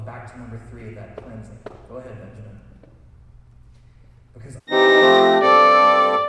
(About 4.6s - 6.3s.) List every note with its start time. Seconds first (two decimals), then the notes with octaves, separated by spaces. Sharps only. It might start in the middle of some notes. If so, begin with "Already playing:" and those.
4.71 E3 C4 D#4 G4 A#6
5.01 F3 A3 C4
5.42 G2 C4 A4 D5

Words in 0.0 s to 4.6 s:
back to number three of that cleansing. Go ahead, Benjamin. Because